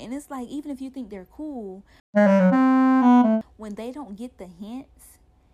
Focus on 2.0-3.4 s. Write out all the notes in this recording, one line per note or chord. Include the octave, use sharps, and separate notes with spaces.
G#3
G3
F#3
C4
B3
A3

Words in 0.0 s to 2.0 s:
And it's like, even if you think they're cool,